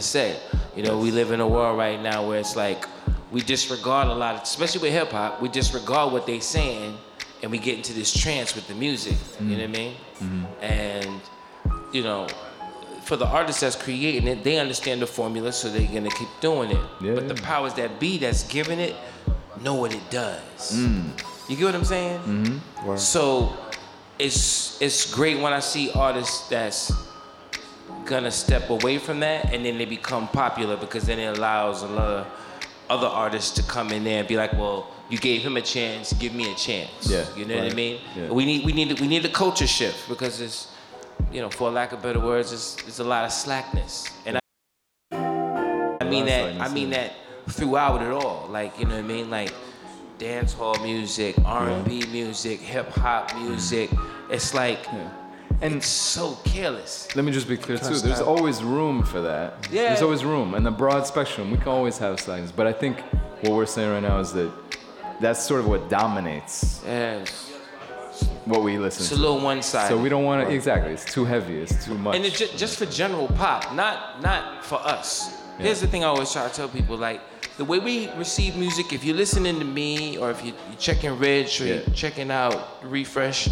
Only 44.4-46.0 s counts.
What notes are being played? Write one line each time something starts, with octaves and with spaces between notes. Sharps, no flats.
E3 C4 G4 D5 F5 C6
D#2 F4 A5 F6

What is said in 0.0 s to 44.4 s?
say. You know, we live in a world right now where it's like we disregard a lot, of, especially with hip hop, we disregard what they saying and we get into this trance with the music. You know what I mm-hmm. mean? Mm-hmm. And you know, for the artists that's creating it, they understand the formula, so they're gonna keep doing it. Yeah, but the powers that be that's giving it know what it does. Mm. You get what I'm saying? Mm-hmm. So it's it's great when I see artists that's gonna step away from that and then they become popular because then it allows a lot of other artists to come in there and be like, well, you gave him a chance, give me a chance. Yeah, You know what I mean? Yeah. We need we need we need a culture shift because it's you know, for lack of better words, it's, it's a lot of slackness. And Yeah,